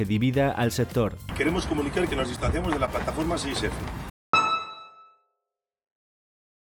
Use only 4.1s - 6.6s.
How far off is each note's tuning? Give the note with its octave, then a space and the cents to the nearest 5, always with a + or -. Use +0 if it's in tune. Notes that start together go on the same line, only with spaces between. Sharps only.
E6 -15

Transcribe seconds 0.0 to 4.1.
divida al sector. Queremos comunicar que nos distanciamos de la plataforma 6F.